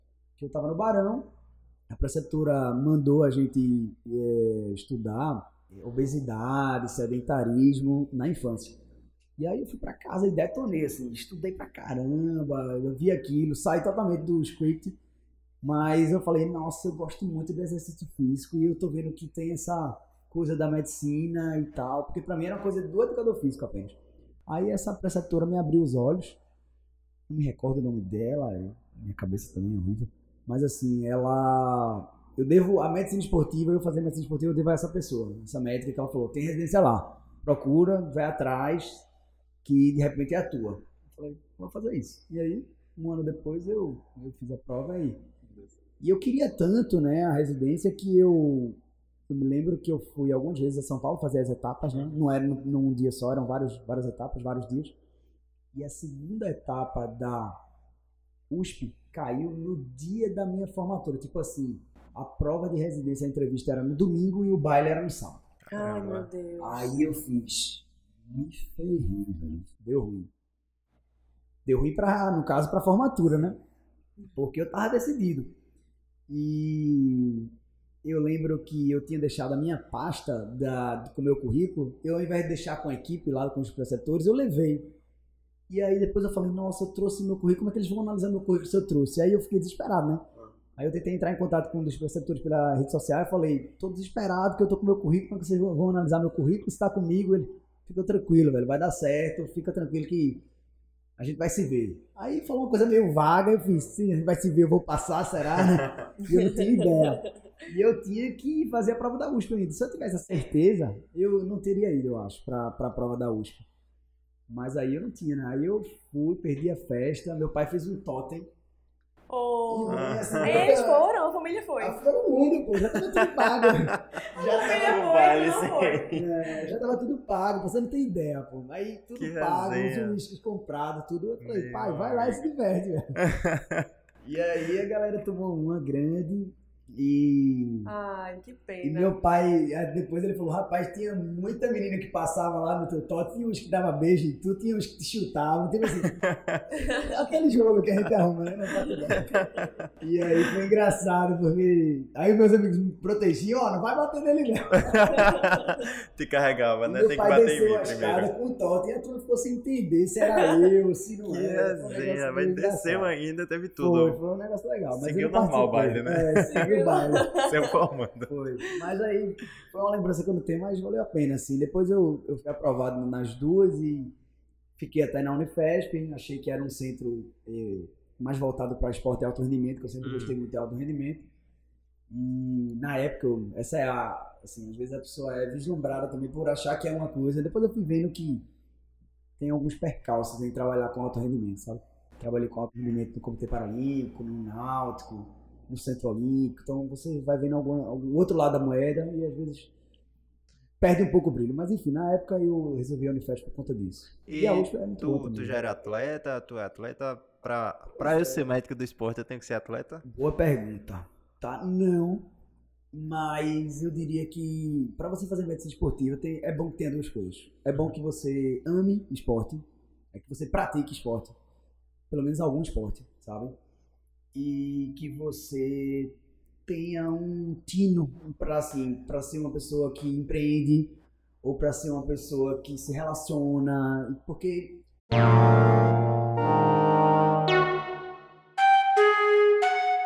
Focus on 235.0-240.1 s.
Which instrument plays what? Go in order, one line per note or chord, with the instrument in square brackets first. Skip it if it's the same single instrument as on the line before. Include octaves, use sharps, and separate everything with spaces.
[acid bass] A#2 [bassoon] D3 [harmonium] F#3 A#4 F5 [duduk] A3
[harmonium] G#2 D4 [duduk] D#3 [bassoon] A#4
[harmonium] D2 E5 [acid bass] F#4
[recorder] G5
G#4
F#5